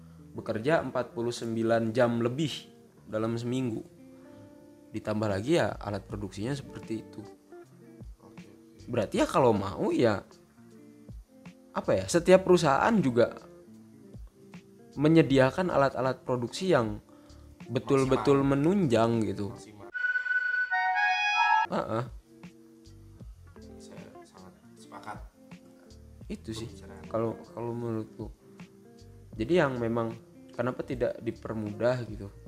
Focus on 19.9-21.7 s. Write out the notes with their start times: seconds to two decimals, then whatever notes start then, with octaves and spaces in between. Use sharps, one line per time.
19.94 F#6
20.72 F#5 A#5
20.96 G#5
21.36 A5 A#5 E6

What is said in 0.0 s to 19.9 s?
bekerja 49 jam lebih dalam seminggu. Ditambah lagi ya alat produksinya seperti itu. Berarti ya kalau mau ya apa ya? Setiap perusahaan juga menyediakan alat-alat produksi yang betul-betul menunjang gitu. Maksimal.